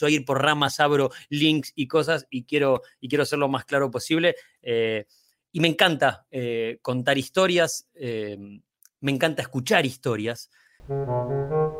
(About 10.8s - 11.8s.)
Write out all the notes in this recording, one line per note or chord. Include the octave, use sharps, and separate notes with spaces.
C#3
B2
C#3
D#3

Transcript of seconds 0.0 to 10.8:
a ir por ramas, abro links y cosas y quiero, y quiero ser lo más claro posible. Eh, y me encanta eh, contar historias, me encanta escuchar historias.